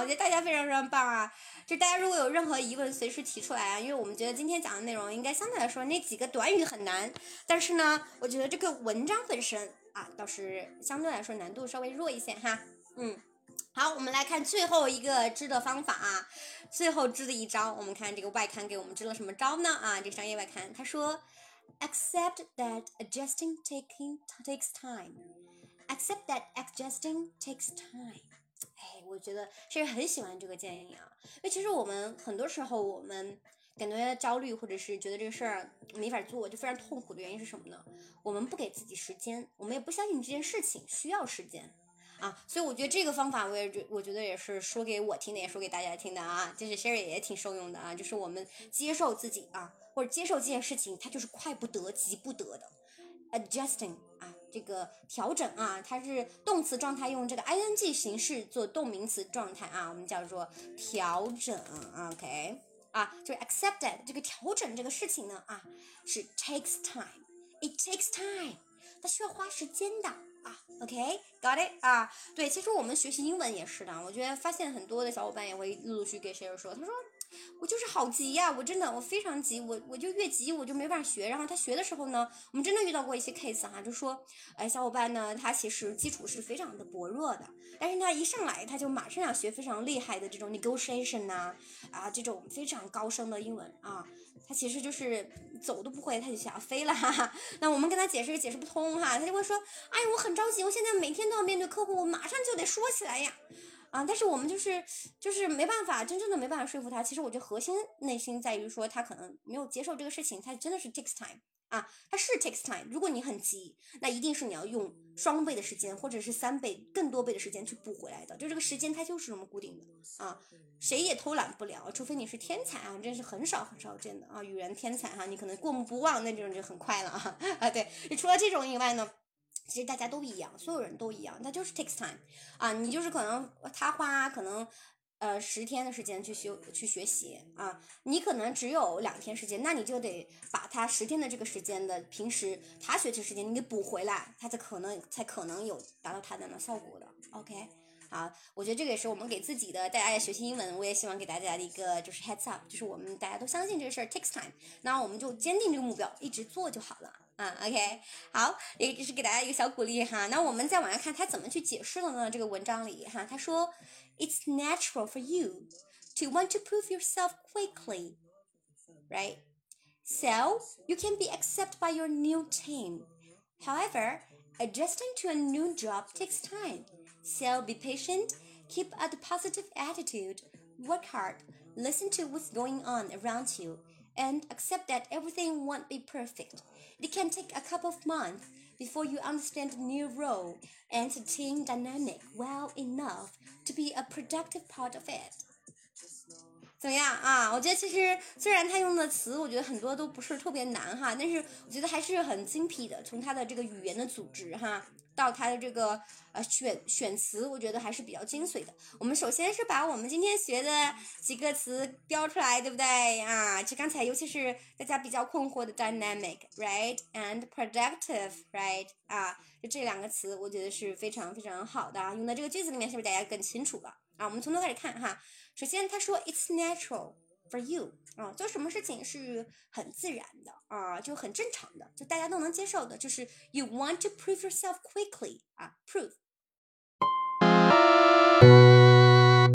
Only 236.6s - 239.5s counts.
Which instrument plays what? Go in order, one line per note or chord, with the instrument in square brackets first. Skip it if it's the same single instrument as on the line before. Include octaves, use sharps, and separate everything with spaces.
[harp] C6
[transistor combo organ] F3 G#3 C4
[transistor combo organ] E4 F4 D5 [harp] A#5
[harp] B2 [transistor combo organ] F#4 B5 C#6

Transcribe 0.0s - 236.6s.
我觉得大家非常非常棒啊！就大家如果有任何疑问，随时提出来啊，因为我们觉得今天讲的内容应该相对来说那几个短语很难，但是呢，我觉得这个文章本身啊，倒是相对来说难度稍微弱一些哈，嗯。好，我们来看最后一个支的方法啊，最后支的一招。我们看这个外刊给我们支了什么招呢？啊，这商业外刊他说，accept that adjusting taking takes time。accept that adjusting takes time。哎，我觉得其实很喜欢这个建议啊，因为其实我们很多时候我们感觉焦虑或者是觉得这个事儿没法做，就非常痛苦的原因是什么呢？我们不给自己时间，我们也不相信这件事情需要时间。啊，所以我觉得这个方法，我也觉，我觉得也是说给我听的，也说给大家听的啊。就是 Sherry 也挺受用的啊。就是我们接受自己啊，或者接受这件事情，它就是快不得、急不得的。Adjusting 啊，这个调整啊，它是动词状态，用这个 ing 形式做动名词状态啊，我们叫做调整。OK 啊，就是 accepted 这个调整这个事情呢啊，是 takes time，it takes time，它需要花时间的。啊，OK，got it 啊，对，其实我们学习英文也是的，我觉得发现很多的小伙伴也会陆陆续给谁说，他说。我就是好急呀！我真的，我非常急，我我就越急我就没法学。然后他学的时候呢，我们真的遇到过一些 case 哈，就说，哎，小伙伴呢，他其实基础是非常的薄弱的，但是他一上来他就马上要学非常厉害的这种 negotiation 呐，啊，这种非常高深的英文啊，他其实就是走都不会，他就想要飞了。哈哈。那我们跟他解释也解释不通哈，他就会说，哎，我很着急，我现在每天都要面对客户，我马上就得说起来呀。啊，但是我们就是就是没办法，真正的没办法说服他。其实我觉得核心内心在于说他可能没有接受这个事情，他真的是 takes time 啊，他是 takes time。如果你很急，那一定是你要用双倍的时间，或者是三倍、更多倍的时间去补回来的。就这个时间它就是这么固定的啊，谁也偷懒不了，除非你是天才啊，真是很少很少见的啊，语言天才哈，你可能过目不忘那这种就很快了啊 啊，对，除了这种以外呢。其实大家都一样，所有人都一样，他就是 takes time 啊，你就是可能他花可能 呃十天的时间去学去学习啊，你可能只有两天时间，那你就得把他十天的这个时间的平时他学习时间你给补回来，他才可能才可能有达到他的那效果的，OK。好，我觉得这个也是我们给自己的，大家也学习英文，我也希望给大家的一个就是 heads up，就是我们大家都相信这个事儿 takes time，那我们就坚定这个目标，一直做就好了。啊。OK，好，也就是给大家一个小鼓励哈。那我们再往下看他怎么去解释的呢？这个文章里哈，他说，It's natural for you to want to prove yourself quickly, right? So you can be accepted by your new team. However, adjusting to a new job takes time. So be patient, keep a positive attitude, work hard, listen to what's going on around you, and accept that everything won't be perfect. It can take a couple of months before you understand the new role and the team dynamic well enough to be a productive part of it. 怎么样啊？我觉得其实虽然他用的词，我觉得很多都不是特别难哈，但是我觉得还是很精辟的。从他的这个语言的组织哈，到他的这个呃选选词，我觉得还是比较精髓的。我们首先是把我们今天学的几个词标出来，对不对啊？就刚才尤其是大家比较困惑的 dynamic right and productive right 啊，就这两个词，我觉得是非常非常好的，用在这个句子里面，是不是大家更清楚了 啊？我们从头开始看哈。首先，他说 "It's natural for you" 啊，做什么事情是很自然的啊，就很正常的，就大家都能接受的，就是 "You want to prove yourself quickly" 啊，prove。